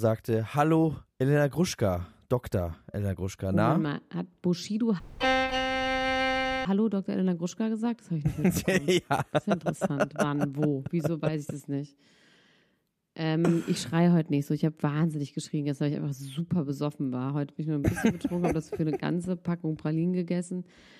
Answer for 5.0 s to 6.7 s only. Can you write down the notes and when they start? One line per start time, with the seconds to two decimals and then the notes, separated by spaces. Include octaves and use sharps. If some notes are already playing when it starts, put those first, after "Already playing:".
5.21 C4
5.51 C4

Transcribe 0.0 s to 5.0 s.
sagte, hallo Elena Gruschka. Dr. Elena Gruschka, na? Mal, hat Bushido